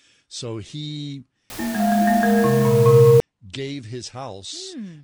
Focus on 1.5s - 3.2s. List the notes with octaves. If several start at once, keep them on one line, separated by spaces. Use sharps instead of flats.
A#3 E4
G#3
F5
G#3
E4
A#3
G#3 A#4
C3 E4
A#2 A#4
C3 A#4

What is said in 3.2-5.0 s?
gave his house Hmm.